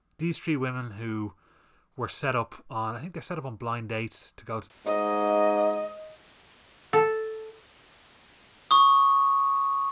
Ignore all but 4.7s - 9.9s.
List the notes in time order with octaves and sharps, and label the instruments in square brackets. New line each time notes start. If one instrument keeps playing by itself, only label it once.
[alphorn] G#2 [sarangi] D#5
[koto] A4
[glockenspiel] C#6 D#6